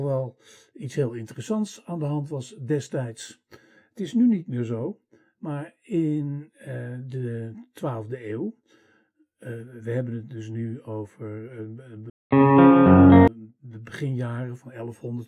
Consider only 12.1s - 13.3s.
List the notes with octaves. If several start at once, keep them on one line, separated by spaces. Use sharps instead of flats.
C#3
F3
F#2
A#3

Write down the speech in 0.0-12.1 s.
wel iets heel interessants aan de hand was destijds. Het is nu niet meer zo, maar in de 12e eeuw uh, we hebben het dus nu over uh,